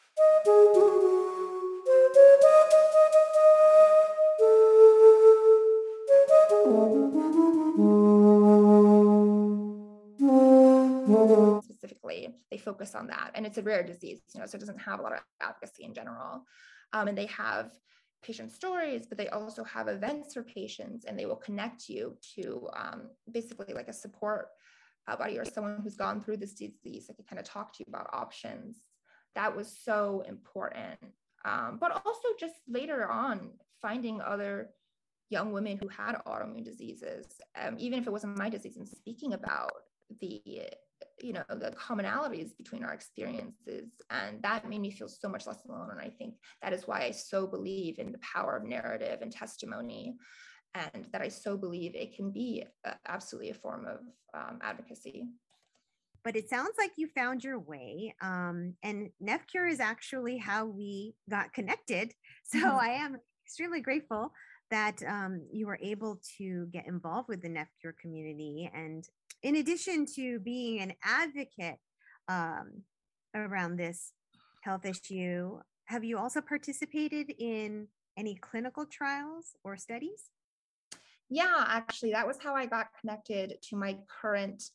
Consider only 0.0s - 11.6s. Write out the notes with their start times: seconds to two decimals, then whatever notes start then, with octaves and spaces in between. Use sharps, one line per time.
0.18 D#5
0.46 G#4
0.75 F#4
0.81 G#4
0.88 F#4
1.02 F#4
1.87 C5
2.15 C#5
2.43 D#5
2.71 D#5
2.93 D#5
3.13 D#5
3.34 D#5
4.39 A4
6.09 C#5
6.29 D#5
6.50 G#4
6.65 C4
6.71 A3
6.93 C#4
7.13 D#4
7.34 E4
7.55 D#4
7.76 G#3
10.20 C#4
10.29 C4
11.06 G#3
11.13 A3
11.28 A3
11.34 G#3